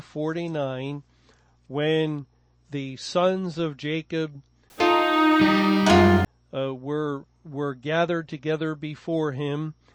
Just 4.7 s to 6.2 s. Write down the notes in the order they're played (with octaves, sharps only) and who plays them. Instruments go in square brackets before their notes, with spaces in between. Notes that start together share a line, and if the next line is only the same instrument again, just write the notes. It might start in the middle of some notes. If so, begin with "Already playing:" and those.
[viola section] D#4 [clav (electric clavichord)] F4 A4
[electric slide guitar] G3
[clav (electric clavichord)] F#2 G#3 F#5 [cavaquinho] D#4 F4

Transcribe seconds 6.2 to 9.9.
uh, were were gathered together before him